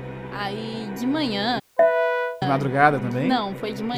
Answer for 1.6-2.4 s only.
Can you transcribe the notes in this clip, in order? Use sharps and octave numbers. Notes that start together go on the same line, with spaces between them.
B4 E5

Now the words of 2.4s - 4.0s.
De madrugada também? Não, foi de manhã.